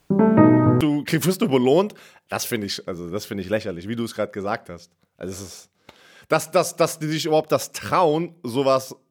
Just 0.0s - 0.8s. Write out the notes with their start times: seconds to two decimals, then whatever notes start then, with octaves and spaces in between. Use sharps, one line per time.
0.10 G3
0.19 A3
0.37 B2 D#4
0.66 B2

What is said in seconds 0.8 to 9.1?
du, kriegst, wirst du belohnt. Das finde ich, also, das finde ich lächerlich, wie du es gerade gesagt hast. Also, es ist, dass, dass, dass die sich überhaupt das trauen, sowas